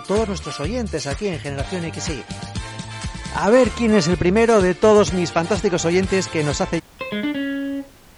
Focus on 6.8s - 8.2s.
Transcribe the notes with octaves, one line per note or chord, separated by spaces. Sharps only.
C5
G#3
D4
C#4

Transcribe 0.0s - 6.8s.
todos nuestros oyentes aquí en Generación XY. A ver quién es el primero de todos mis fantásticos oyentes que nos hace